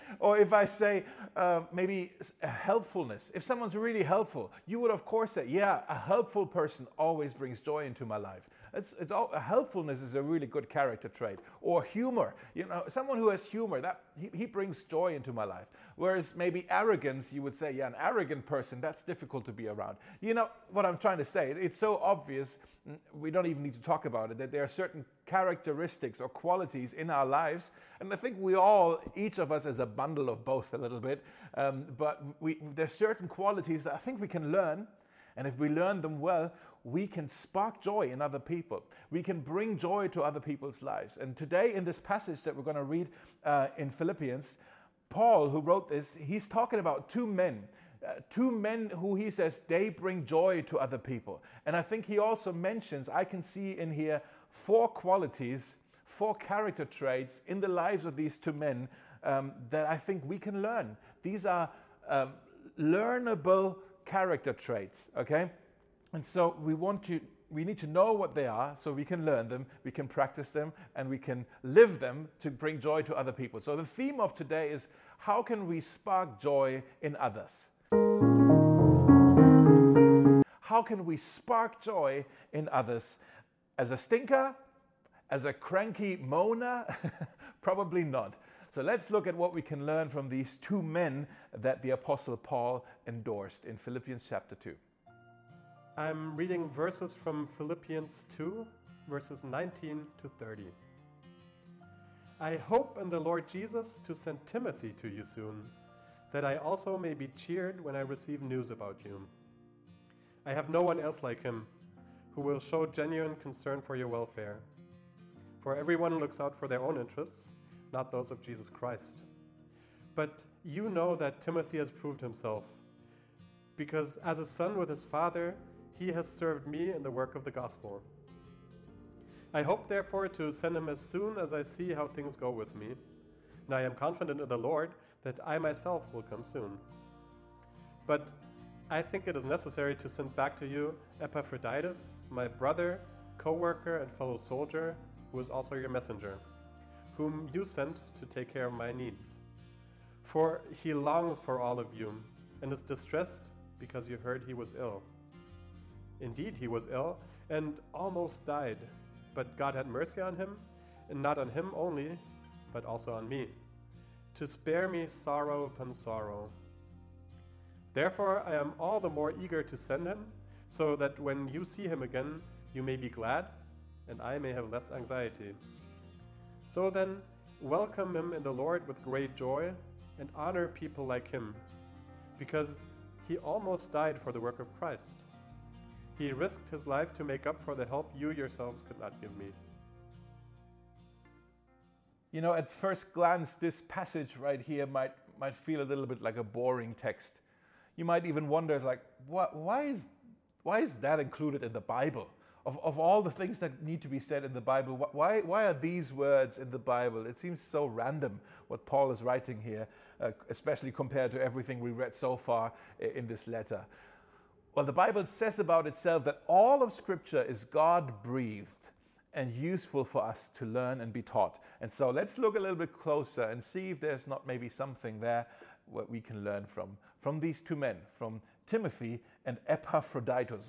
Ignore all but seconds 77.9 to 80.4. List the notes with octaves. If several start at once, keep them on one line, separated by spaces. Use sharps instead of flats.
G#3 A#4
A#2 C#4
C#4
D#3 D#4
F1
F#2 C#4
D#3 C4
C#3 G#4
C#3 A#4
C#3 G#4